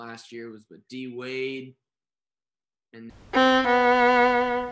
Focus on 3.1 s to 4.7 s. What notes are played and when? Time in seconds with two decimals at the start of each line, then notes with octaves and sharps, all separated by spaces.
3.34 C4
3.67 B3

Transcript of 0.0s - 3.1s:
last year was with D Wade, and